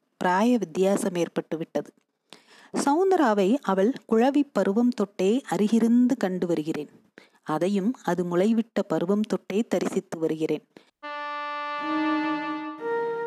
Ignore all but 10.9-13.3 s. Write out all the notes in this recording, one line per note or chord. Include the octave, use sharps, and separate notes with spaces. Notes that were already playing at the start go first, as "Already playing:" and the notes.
D4
D#4
A#4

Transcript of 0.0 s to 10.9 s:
பிராய வித்தியாசம் ஏற்பட்டு விட்டது. சவுந்தராவை அவள் குழவி பருவம் தொட்டே அருகிருந்து கண்டு வருகிறேன். அதையும் அது முளைவிட்ட பருவம் தொட்டே தரிசித்து வருகிறேன்.